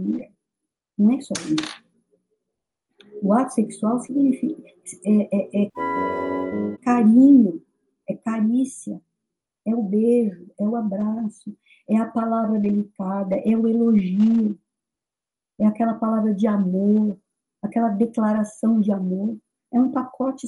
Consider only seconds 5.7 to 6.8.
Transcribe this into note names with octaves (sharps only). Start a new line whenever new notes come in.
E2 C#4 B5
F#2
G#2